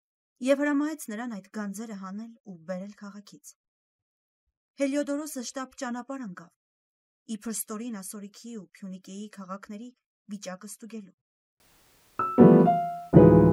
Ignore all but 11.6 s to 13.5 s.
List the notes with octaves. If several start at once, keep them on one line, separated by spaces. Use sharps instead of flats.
E6
E3 F3 G3 A3 B3
F5
D1 E3 F3 G#3 D#4 B4